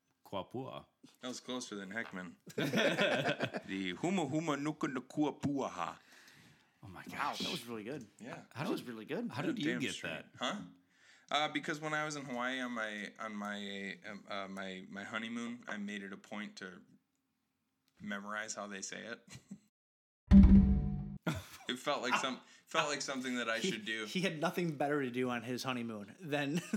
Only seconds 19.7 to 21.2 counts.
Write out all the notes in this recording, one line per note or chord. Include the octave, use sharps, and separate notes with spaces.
G3
C#4
D#4
G3
D3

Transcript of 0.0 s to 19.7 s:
kuapua. that was closer than Heckman. the Humuhumunukunukuapua'a. Oh my Wow, gosh. that was really good. Yeah. That was really good. How did you get straight. that? Huh? Uh, because when I was in Hawaii on my on my um, uh, my my honeymoon, I made it a point to memorize how they say it.